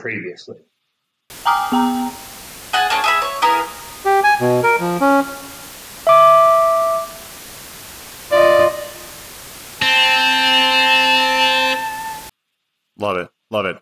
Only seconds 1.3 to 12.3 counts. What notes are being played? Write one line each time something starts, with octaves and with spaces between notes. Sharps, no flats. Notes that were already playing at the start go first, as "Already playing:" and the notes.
G5 G#5 A#5 D6 D#6 F6
B3 G5 A#5
G#4 F#5 G#5 A5
A#3 D4 G#4 C#5
G#4 E5 B5
C#5
B3 E4 G#4 A#4
G4
G#5
B2
A#4
F3
C#4
E5 D6
F4 D5 D#5
C4 A5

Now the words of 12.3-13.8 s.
Love it. Love it.